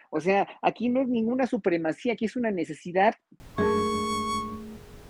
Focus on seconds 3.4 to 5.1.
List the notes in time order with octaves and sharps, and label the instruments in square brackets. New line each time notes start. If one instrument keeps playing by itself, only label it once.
[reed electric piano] F#2 G#3 D4 [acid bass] A3 [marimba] G#4 A#4 A5 [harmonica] C#6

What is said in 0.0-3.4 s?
O sea, aquí no es ninguna supremacía, aquí es una necesidad,